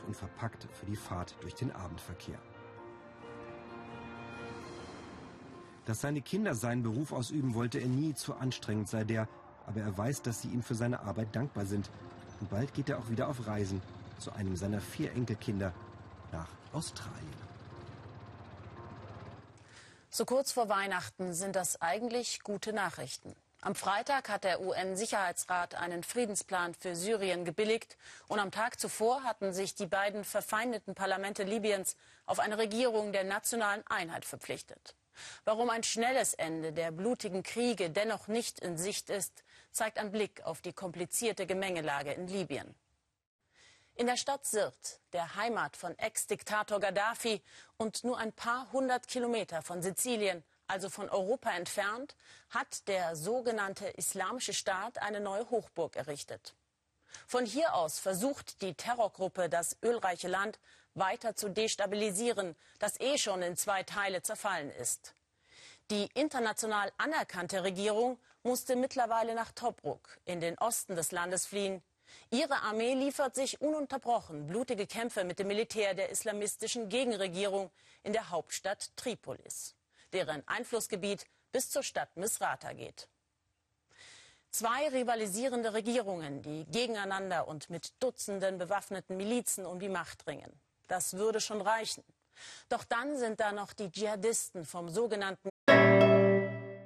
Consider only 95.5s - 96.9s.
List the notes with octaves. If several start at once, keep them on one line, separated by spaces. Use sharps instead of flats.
A#2 G3 C#4 C#5 E5
E5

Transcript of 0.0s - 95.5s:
und verpackt für die Fahrt durch den Abendverkehr. Dass seine Kinder seinen Beruf ausüben, wollte er nie, zu anstrengend sei der, aber er weiß, dass sie ihm für seine Arbeit dankbar sind. Und bald geht er auch wieder auf Reisen zu einem seiner vier Enkelkinder nach Australien. So kurz vor Weihnachten sind das eigentlich gute Nachrichten. Am Freitag hat der UN-Sicherheitsrat einen Friedensplan für Syrien gebilligt und am Tag zuvor hatten sich die beiden verfeindeten Parlamente Libyens auf eine Regierung der nationalen Einheit verpflichtet. Warum ein schnelles Ende der blutigen Kriege dennoch nicht in Sicht ist, zeigt ein Blick auf die komplizierte Gemengelage in Libyen. In der Stadt Sirte, der Heimat von Ex-Diktator Gaddafi und nur ein paar hundert Kilometer von Sizilien, also von Europa entfernt, hat der sogenannte Islamische Staat eine neue Hochburg errichtet. Von hier aus versucht die Terrorgruppe das ölreiche Land weiter zu destabilisieren, das eh schon in zwei Teile zerfallen ist. Die international anerkannte Regierung musste mittlerweile nach Tobruk in den Osten des Landes fliehen. Ihre Armee liefert sich ununterbrochen blutige Kämpfe mit dem Militär der islamistischen Gegenregierung in der Hauptstadt Tripolis deren Einflussgebiet bis zur Stadt Misrata geht. Zwei rivalisierende Regierungen, die gegeneinander und mit Dutzenden bewaffneten Milizen um die Macht ringen. Das würde schon reichen. Doch dann sind da noch die Dschihadisten vom sogenannten